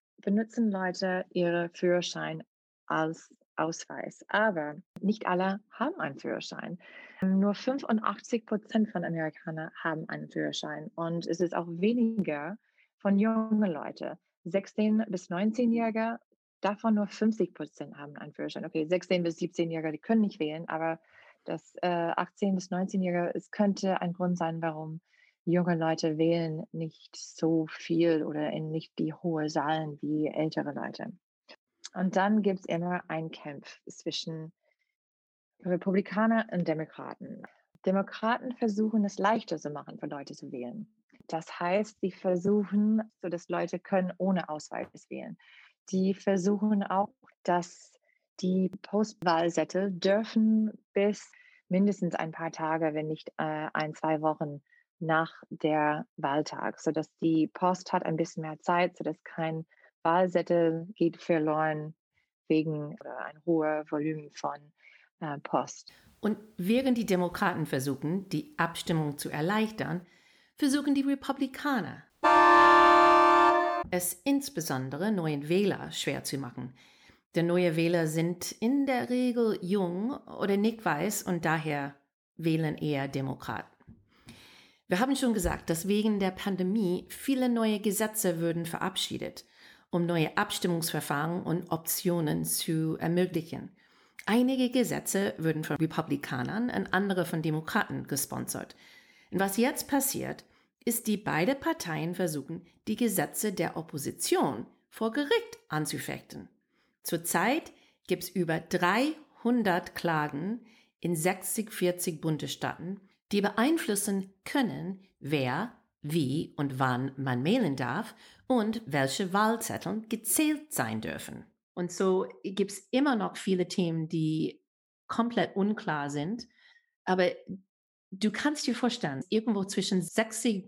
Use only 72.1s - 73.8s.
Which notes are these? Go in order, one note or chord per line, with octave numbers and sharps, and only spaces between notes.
D#4 F4 D5 A5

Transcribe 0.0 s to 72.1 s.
benutzen Leute ihre Führerschein als Ausweis. Aber nicht alle haben einen Führerschein. Nur 85 Prozent von Amerikanern haben einen Führerschein. Und es ist auch weniger von jungen Leuten. 16 bis 19-Jährige, davon nur 50 Prozent haben einen Führerschein. Okay, 16 bis 17-Jährige, die können nicht wählen, aber das äh, 18 bis 19-Jährige, es könnte ein Grund sein, warum junge Leute wählen nicht so viel oder in nicht die hohe Zahlen wie ältere Leute. Und dann gibt es immer einen Kampf zwischen Republikaner und Demokraten. Demokraten versuchen es leichter zu machen, für Leute zu wählen. Das heißt, sie versuchen, so dass Leute können ohne Ausweis wählen. Die versuchen auch, dass die Postwahlsätze dürfen bis mindestens ein paar Tage, wenn nicht äh, ein, zwei Wochen nach der Wahltag, sodass die Post hat ein bisschen mehr Zeit, sodass kein Wahlzettel geht verloren wegen ein hoher Volumen von äh, Post. Und während die Demokraten versuchen, die Abstimmung zu erleichtern, versuchen die Republikaner,